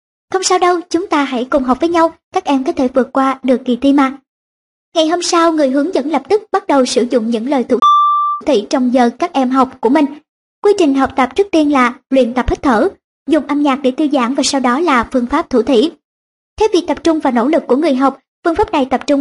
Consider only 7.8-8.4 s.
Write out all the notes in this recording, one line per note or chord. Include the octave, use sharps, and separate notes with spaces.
D6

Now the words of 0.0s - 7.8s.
Không sao đâu, chúng ta hãy cùng học với nhau, các em có thể vượt qua được kỳ thi mà. Ngày hôm sau, người hướng dẫn lập tức bắt đầu sử dụng những lời thủ